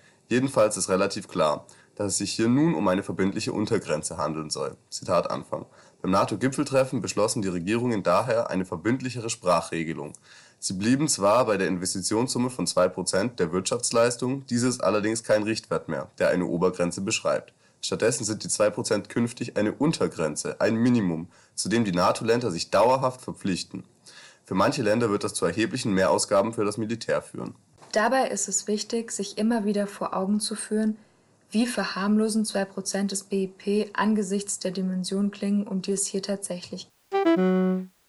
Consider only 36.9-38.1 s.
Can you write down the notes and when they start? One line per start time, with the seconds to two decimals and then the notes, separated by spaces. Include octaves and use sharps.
37.13 G4
37.25 E4
37.37 F#3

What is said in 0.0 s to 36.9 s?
Jedenfalls ist relativ klar, dass es sich hier nun um eine verbindliche Untergrenze handeln soll. Zitat Anfang. Beim NATO-Gipfeltreffen beschlossen die Regierungen daher eine verbindlichere Sprachregelung. Sie blieben zwar bei der Investitionssumme von 2% der Wirtschaftsleistung, dieses allerdings kein Richtwert mehr, der eine Obergrenze beschreibt. Stattdessen sind die 2% künftig eine Untergrenze, ein Minimum, zu dem die NATO-Länder sich dauerhaft verpflichten. Für manche Länder wird das zu erheblichen Mehrausgaben für das Militär führen. Dabei ist es wichtig, sich immer wieder vor Augen zu führen, wie verharmlosend zwei Prozent des BIP angesichts der Dimension klingen, um die es hier tatsächlich